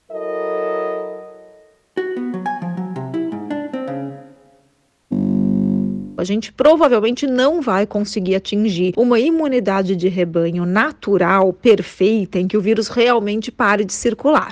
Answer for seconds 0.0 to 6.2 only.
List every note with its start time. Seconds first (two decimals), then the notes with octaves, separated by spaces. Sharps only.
0.11 F#3 E4 A4 A#4 D#5
1.97 F#4
2.16 B3
2.34 F#3
2.46 G#5
2.62 F3
2.77 F#3
2.96 C3
3.14 E4
3.32 G#2
3.50 D4
3.73 C4
3.88 C#3
5.11 G1